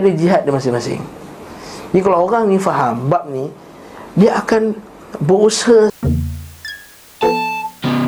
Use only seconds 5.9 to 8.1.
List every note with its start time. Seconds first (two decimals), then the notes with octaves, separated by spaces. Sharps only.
6.03 E2 C#3 A#3
6.65 G#6 A6
7.23 F3 B3 A4 A5
7.84 C#3 B3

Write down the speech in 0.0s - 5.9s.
ada jihad dia masing-masing jadi kalau orang ni faham bab ni Dia akan berusaha